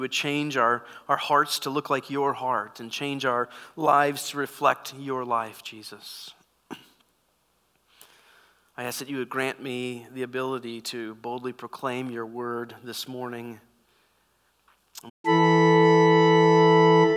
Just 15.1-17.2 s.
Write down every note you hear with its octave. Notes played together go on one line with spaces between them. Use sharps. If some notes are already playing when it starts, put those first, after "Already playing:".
E3 A4 B5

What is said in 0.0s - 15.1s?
would change our, our hearts to look like your heart and change our lives to reflect your life, Jesus. I ask that you would grant me the ability to boldly proclaim your word this morning. And